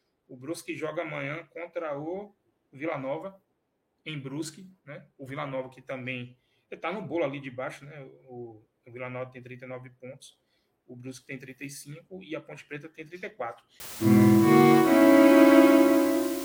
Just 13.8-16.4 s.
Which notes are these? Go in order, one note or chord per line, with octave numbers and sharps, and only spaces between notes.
G#2 B2 G#3 E4
D3 A#3 F#4
B3 C#4 D#4 E4
F4